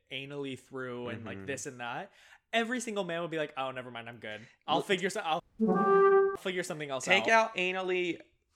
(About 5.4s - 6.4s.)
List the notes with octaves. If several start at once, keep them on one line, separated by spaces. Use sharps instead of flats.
A3
F#3
G4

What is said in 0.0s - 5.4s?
anally through and like Mhm. this and that every single man would be like oh never mind i'm good i'll figure so- i'll